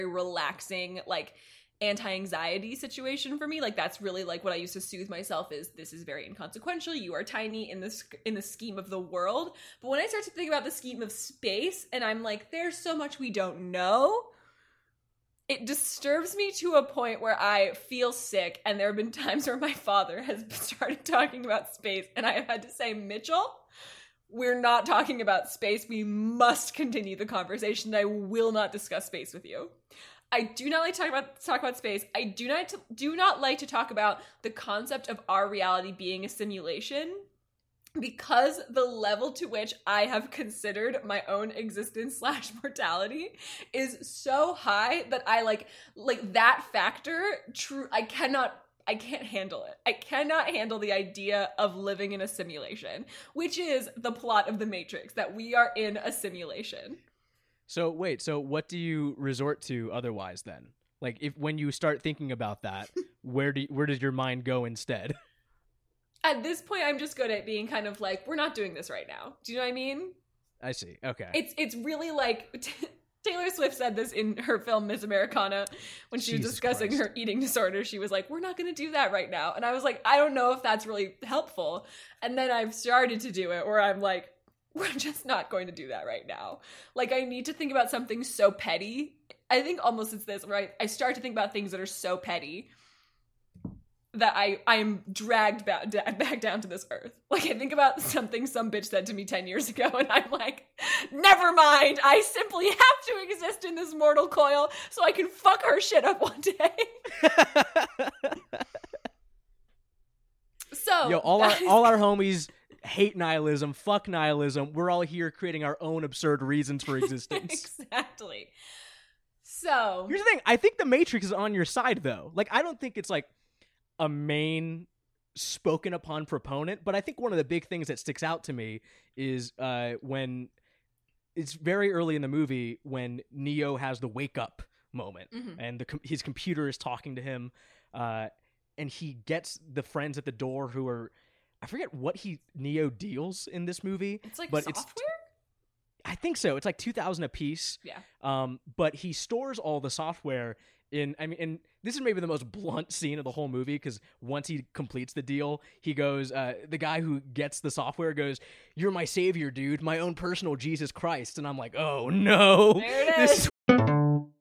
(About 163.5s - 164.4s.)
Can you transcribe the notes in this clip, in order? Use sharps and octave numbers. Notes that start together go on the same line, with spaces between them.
B3
A2
D3